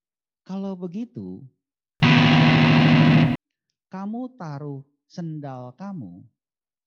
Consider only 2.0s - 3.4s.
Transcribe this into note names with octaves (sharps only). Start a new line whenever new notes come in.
D#2 B2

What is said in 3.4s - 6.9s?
kamu taruh sendal kamu